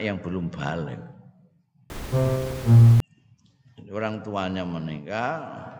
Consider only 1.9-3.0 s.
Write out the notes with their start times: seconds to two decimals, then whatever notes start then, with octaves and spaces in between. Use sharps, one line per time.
2.12 C3
2.65 A#2